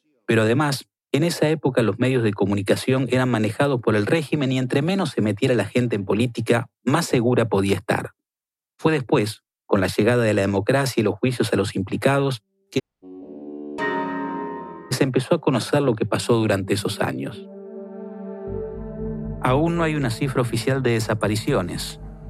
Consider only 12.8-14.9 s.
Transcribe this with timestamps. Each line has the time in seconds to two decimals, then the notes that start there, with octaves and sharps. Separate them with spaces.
13.02 F#2
13.21 D2
13.78 F#2 F3 F#3 G#3 A#5 A#6
14.27 E2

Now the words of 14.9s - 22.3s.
se empezó a conocer lo que pasó durante esos años. Aún no hay una cifra oficial de desapariciones.